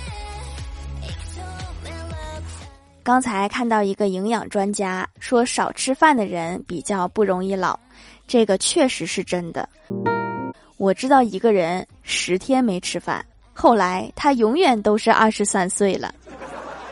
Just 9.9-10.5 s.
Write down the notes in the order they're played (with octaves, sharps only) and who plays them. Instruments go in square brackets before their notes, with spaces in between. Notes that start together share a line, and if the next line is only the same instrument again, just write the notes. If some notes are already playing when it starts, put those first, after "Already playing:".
Already playing: [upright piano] A#2 G3
[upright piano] E4 [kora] A#4
[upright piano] C4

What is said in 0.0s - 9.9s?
刚才看到一个营养专家说，少吃饭的人比较不容易老，这个确实是真的。